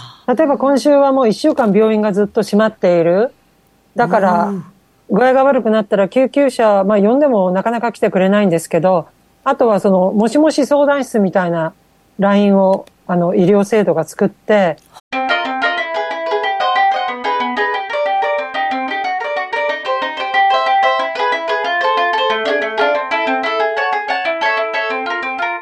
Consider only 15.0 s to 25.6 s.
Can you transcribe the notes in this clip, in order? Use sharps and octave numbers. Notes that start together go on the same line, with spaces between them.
C4
F4 A#4 D#5
C4
F4 A#4 D#5
E4
G#4 B4
E4
G#4 B4
G4
C5 D#5 F#5
G4
C5 D#5 F#5
B3
D#4 G#4 B4
B3
D#4 G#4 B4
G4
A#4 D5
G4
A#4 D5
C4
D#4 G4
C4
D#4 G4
F#4
A#4 D5
F#4
A#4 D5
D#4
G4 C5
D#4
G4 C5
G4
C5 E5
G4
C5 E5
E4
G#4 B4
E4
G#4 B4
F4
A4 C5
F4
A4 C5
A3
D4 F4 G#4
A3
D4 F4 G#4
C4
E4 A4
C4
E4 A4
G#4
C#5 F#5 A5
G#4
C#5 F#5 A5
E4
A4 C#5 E5
E4
A4 C#5 E5
C4
F4 A#4
C4
F4 A#4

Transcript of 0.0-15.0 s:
例えば今週はもう1週間病院がずっと閉まっている。だから、具合が悪くなったら救急車、まあ呼んでもなかなか来てくれないんですけど、あとはその、もしもし相談室みたいな LINE を、あの、医療制度が作って、